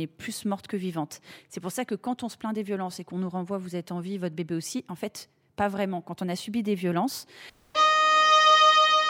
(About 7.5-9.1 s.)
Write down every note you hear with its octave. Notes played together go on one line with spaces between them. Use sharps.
D#5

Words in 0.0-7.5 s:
est plus morte que vivante. C'est pour ça que quand on se plaint des violences et qu'on nous renvoie, vous êtes en vie, votre bébé aussi, en fait, pas vraiment. Quand on a subi des violences,